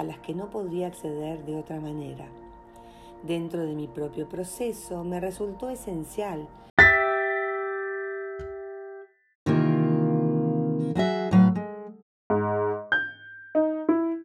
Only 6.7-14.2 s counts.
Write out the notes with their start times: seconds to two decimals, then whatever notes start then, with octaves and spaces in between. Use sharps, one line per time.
6.79 G4 E5 A6 B6
9.46 C3 D#3 E3 A#3 F4
10.95 F#3 F#4 G#4 E5
11.31 A2 F#3 B4 F5
11.55 G#3
12.30 G#2
12.92 G6
13.55 D#4
13.89 E4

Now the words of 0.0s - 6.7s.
las que no podría acceder de otra manera. Dentro de mi propio proceso me resultó esencial